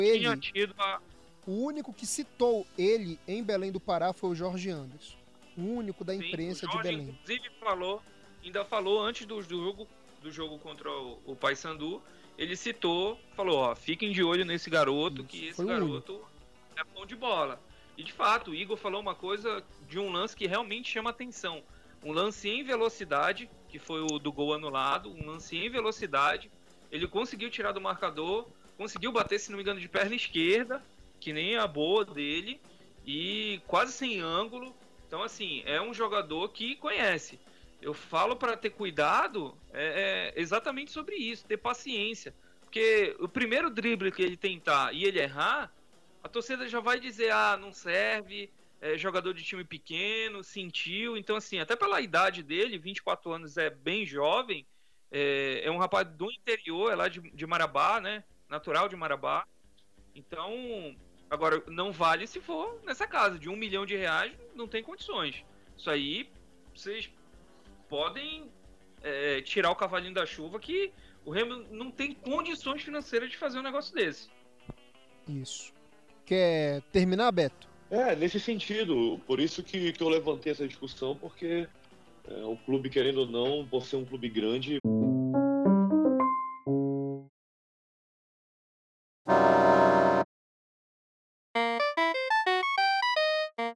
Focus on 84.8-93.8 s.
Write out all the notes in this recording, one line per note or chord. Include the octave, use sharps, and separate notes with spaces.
A2
C3
C#4
G3
D#4
C4
C6
C#3
F#2 C3 F#3 G3 D#4 F4
A#3
D5
E4
C5
A5
F#4
C#6
G5
B5
D#5
A#3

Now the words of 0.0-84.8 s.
ele. Tinha tido a, O único que citou ele em Belém do Pará foi o Jorge Anderson. Único da imprensa Sim, de Belém. Inclusive falou, ainda falou antes do jogo, do jogo contra o, o Paysandu, ele citou, falou, ó, fiquem de olho nesse garoto, Isso, que esse garoto único. é bom de bola. E de fato, o Igor falou uma coisa de um lance que realmente chama atenção. Um lance em velocidade, que foi o do gol anulado, um lance em velocidade. Ele conseguiu tirar do marcador, conseguiu bater, se não me engano, de perna esquerda, que nem a boa dele, e quase sem ângulo. Então, assim, é um jogador que conhece. Eu falo para ter cuidado é, é exatamente sobre isso, ter paciência. Porque o primeiro drible que ele tentar e ele errar, a torcida já vai dizer: ah, não serve, é jogador de time pequeno, sentiu. Então, assim, até pela idade dele, 24 anos é bem jovem, é, é um rapaz do interior, é lá de, de Marabá, né? Natural de Marabá. Então, agora, não vale se for nessa casa, de um milhão de reais, não tem condições. Isso aí, vocês podem é, tirar o cavalinho da chuva que o Remo não tem condições financeiras de fazer um negócio desse. Isso. Quer terminar, Beto? É, nesse sentido. Por isso que, que eu levantei essa discussão, porque é, o clube, querendo ou não, por ser um clube grande,